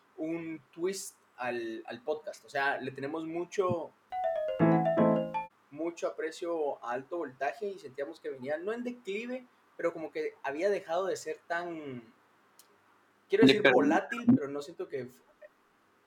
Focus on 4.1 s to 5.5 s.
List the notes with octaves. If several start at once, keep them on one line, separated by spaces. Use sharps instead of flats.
F#5
E5
D#5
C5
E3 A3 C4 E4 B4
F#5
E5
E3 A3 C4 E4 D#5
C5
A5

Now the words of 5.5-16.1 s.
mucho aprecio a alto voltaje y sentíamos que venía, no en declive, pero como que había dejado de ser tan, quiero decir, volátil, pero no siento que...